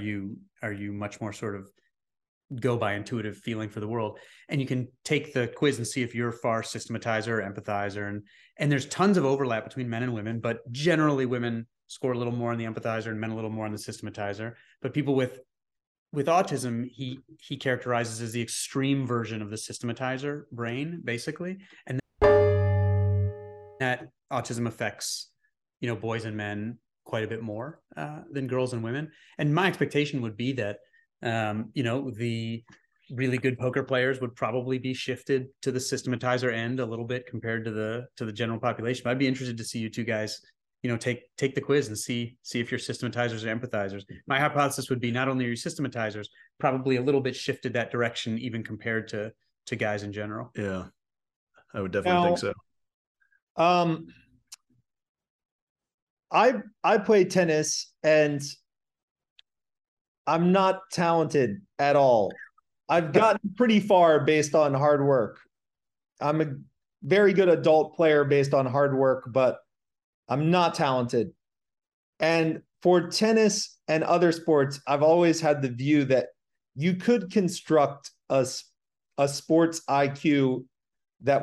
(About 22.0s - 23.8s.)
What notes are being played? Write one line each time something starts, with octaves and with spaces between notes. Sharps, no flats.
G2 G#4 D5